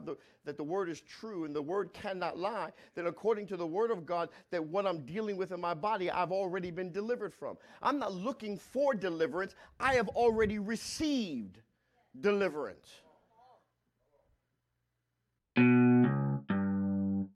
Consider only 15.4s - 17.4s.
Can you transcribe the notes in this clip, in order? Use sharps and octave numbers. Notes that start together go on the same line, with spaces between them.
B2
C#2
G2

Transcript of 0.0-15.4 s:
the, that the Word is true and the Word cannot lie, then according to the Word of God, that what I'm dealing with in my body, I've already been delivered from. I'm not looking for deliverance, I have already received deliverance.